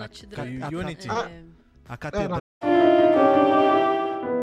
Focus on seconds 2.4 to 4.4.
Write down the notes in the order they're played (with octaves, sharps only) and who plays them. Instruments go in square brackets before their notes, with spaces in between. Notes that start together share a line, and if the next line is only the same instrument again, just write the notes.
[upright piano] D4 [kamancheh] F4
[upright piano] E4
D#4
D#4
[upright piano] C#4 [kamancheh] G4
[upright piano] D4
D#4
E4
B3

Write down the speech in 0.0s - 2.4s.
Notre A, Dame. a, Unity. É. a É, na catedral.